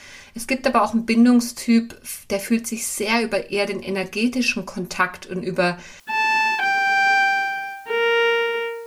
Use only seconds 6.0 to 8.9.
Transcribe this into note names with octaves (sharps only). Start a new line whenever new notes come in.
A5
G5
A#4